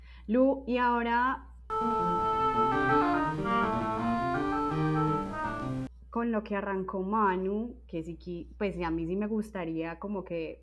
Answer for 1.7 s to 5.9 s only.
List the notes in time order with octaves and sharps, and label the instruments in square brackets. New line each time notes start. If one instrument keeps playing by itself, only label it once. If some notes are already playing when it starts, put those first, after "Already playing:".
Already playing: [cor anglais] A4
[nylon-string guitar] A#3
A3
F3
G2
A2
C3
[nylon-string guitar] A#2 [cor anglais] A4
[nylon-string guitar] C3
[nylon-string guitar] D3 [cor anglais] G4
[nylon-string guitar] C3
[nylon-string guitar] D3 [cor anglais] A4
[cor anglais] F4
D#4
[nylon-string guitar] D#3
G3
[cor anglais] A#3
[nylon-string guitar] G3
[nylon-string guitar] A2 [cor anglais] A3
[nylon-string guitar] A#2
[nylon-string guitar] A2 [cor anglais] A3
[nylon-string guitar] A#2 [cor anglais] F4
[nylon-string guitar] C3
[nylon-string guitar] D3 [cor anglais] G4
[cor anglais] A4
[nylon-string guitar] D#3 [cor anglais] G4
[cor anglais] G4
A4
[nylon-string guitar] G2 [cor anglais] A4
[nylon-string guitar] A2
[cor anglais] D#4
[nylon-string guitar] A2 [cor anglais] D4
[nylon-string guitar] C3